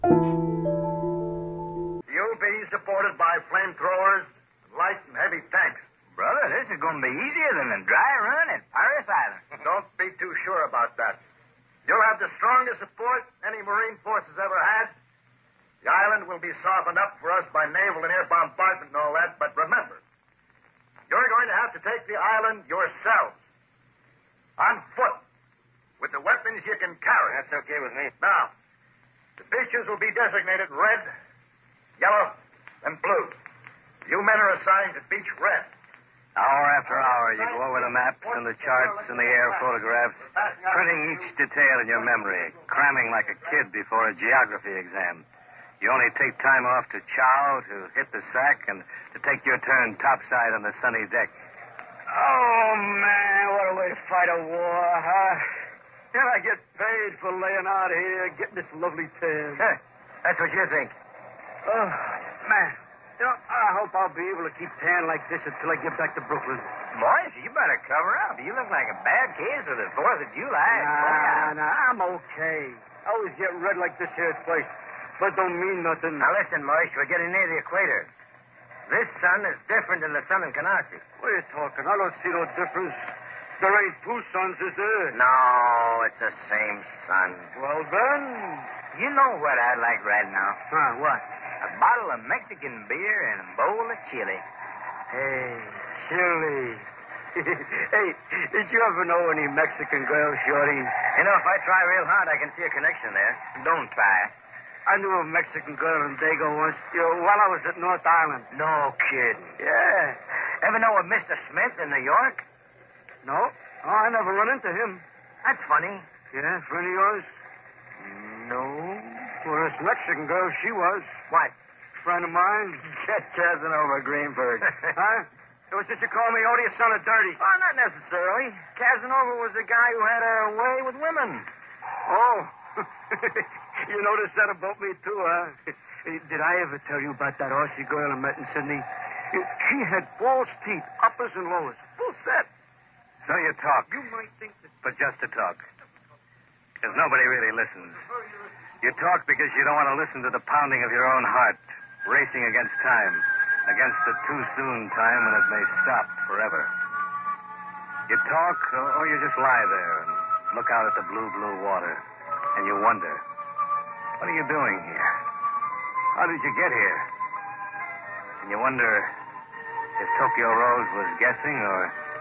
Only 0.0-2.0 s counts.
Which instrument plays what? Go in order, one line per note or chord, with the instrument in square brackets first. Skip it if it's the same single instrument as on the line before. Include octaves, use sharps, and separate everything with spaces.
[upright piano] F4
[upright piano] E3 E4 [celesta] A5
[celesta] F4
A4
D5
A5
F4
A4
D5
A5
F4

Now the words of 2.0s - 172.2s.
You'll be supported by flamethrowers, light and heavy tanks. Brother, this is going to be easier than a dry run at Parris Island. Don't be too sure about that. You'll have the strongest support any Marine force has ever had. The island will be softened up for us by naval and air bombardment and all that, but remember, you're going to have to take the island yourselves. On foot. With the weapons you can carry. That's okay with me. Now, the beaches will be designated red, yellow, and blue. You men are assigned to beach red. Hour after hour, you go over the maps and the charts and the air photographs, printing each detail in your memory, cramming like a kid before a geography exam. You only take time off to chow, to hit the sack, and to take your turn topside on the sunny deck. Oh, man, what a way to fight a war, huh? And I get paid for laying out here, getting this lovely tan. Huh. That's what you think. Oh, man. You know, I hope I'll be able to keep tan like this until I get back to Brooklyn. Boys, you better cover up. You look like a bad case of the 4th of July. Nah, nah, I'm okay. I always get red like this here place. but it don't mean nothing. Now listen, Moise, we're getting near the equator. This sun is different than the sun in Canarsie. What are you talking? I don't see no difference. There ain't two suns, is there? No, it's the same sun. Well, then. You know what I'd like right now? Huh, what? A bottle of Mexican beer and a bowl of chili. Hey, Chili. hey, did you ever know any Mexican girls, Shorty? You know, if I try real hard, I can see a connection there. Don't try. I knew a Mexican girl in Dago once, you know, while I was at North Island. No kidding. Yeah. Ever know a Mr. Smith in New York? No. Oh, I never run into him. That's funny. Yeah, friend of yours? No. Well, this Mexican girl, she was. What? Friend of mine. Get Casanova Greenberg. huh? It was just you call me odious son of dirty. Oh, not necessarily. Casanova was the guy who had a way with women. Oh. you noticed that about me, too, huh? Did I ever tell you about that Aussie girl I met in Sydney? She had false teeth, uppers and lowers, full set. So you talk, You might think that. but just to talk. Because nobody really listens. You talk because you don't want to listen to the pounding of your own heart, racing against time, against the too soon time when it may stop forever. You talk, or, or you just lie there and look out at the blue, blue water, and you wonder, what are you doing here? How did you get here? And you wonder if Tokyo Rose was guessing, or